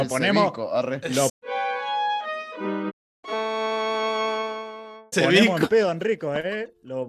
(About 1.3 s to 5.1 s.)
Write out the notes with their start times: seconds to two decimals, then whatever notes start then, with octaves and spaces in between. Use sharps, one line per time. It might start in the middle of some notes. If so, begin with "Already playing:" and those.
1.46 B4 C#5 G5
1.83 G#5
2.26 D#5
2.58 G3 D#4 B4
3.26 A3 C#6